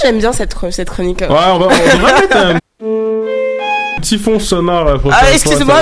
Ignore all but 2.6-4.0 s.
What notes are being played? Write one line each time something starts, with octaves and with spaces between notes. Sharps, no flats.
A3
C5
G#5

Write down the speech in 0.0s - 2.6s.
j'aime bien cette, cette chronique. Ouais, on, va, on devrait mettre un